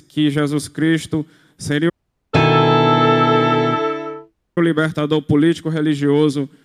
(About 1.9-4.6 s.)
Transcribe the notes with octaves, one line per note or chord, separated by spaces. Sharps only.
B2 D3 D#3 E4 A4 G#5